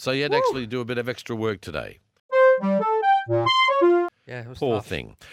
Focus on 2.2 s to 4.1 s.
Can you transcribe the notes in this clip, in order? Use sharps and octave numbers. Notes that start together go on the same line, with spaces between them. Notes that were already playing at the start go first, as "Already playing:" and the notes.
C5
G3
A4
G5
A#2
C6
C#5
F4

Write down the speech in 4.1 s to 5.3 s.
Yeah, it was Poor tough. thing.